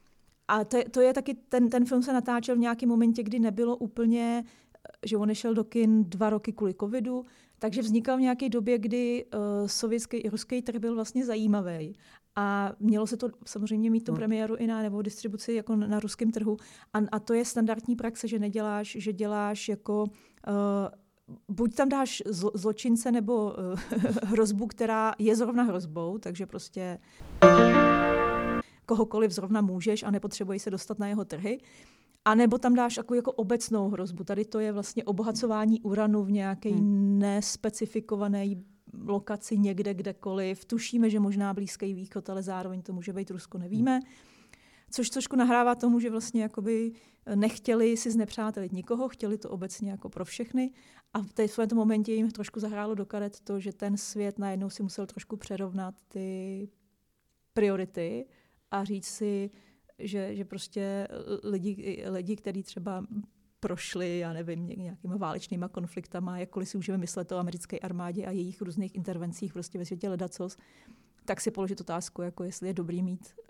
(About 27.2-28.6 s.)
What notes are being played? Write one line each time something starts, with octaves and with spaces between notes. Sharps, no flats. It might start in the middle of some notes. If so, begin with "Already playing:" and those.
F3 D5
A#3
D4